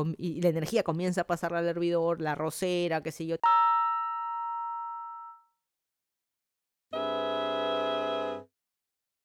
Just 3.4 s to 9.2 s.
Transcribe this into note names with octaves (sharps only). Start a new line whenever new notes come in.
A#5 E6
G2 C4 G#4 B4 E5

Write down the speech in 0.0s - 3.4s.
y, la energía comienza a pasar al hervidor, la rosera, qué sé yo,